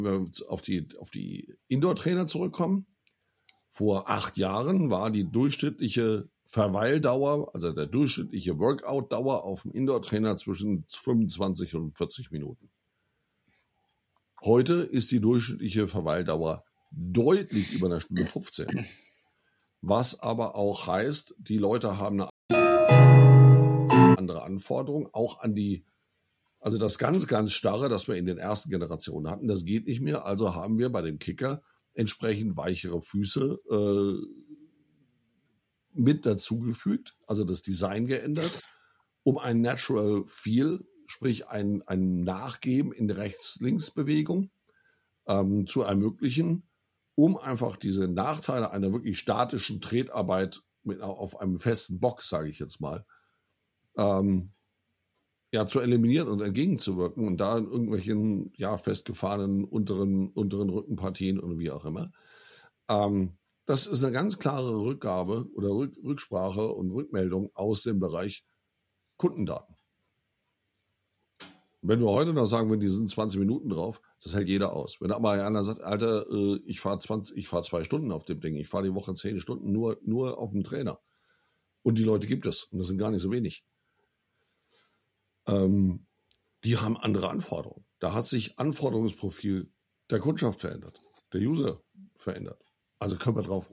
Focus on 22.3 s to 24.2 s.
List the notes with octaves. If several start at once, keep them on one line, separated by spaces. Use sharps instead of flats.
F4 D#5
C3 D#3 D4 G#4 B4
B1 C4 F#4 A4 A5 B5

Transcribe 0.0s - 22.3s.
wir auf die, auf die Indoor-Trainer zurückkommen, vor acht Jahren war die durchschnittliche Verweildauer, also der durchschnittliche Workout-Dauer auf dem Indoor-Trainer zwischen 25 und 40 Minuten. Heute ist die durchschnittliche Verweildauer deutlich über einer Stunde 15. Was aber auch heißt, die Leute haben eine